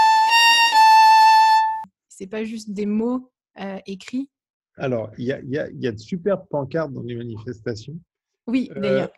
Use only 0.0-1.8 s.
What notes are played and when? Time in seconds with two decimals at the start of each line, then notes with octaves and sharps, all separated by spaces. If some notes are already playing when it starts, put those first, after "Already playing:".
Already playing: A5
0.30 A#5
0.74 A5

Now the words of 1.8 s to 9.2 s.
C'est pas juste des mots euh, écrits. Alors, il y a, y, a, y a, de superbes pancartes dans les manifestations. Oui, euh, d'ailleurs.